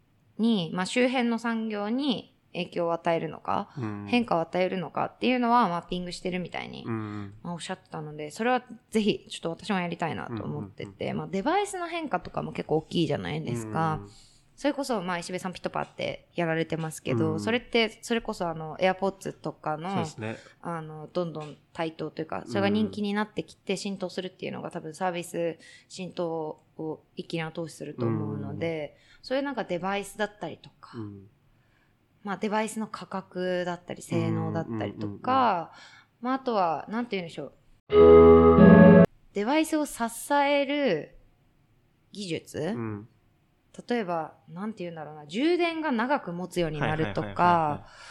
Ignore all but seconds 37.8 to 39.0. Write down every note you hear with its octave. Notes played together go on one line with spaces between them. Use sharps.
E2 E3 G#4
G2 F3 G#3 A3 C#5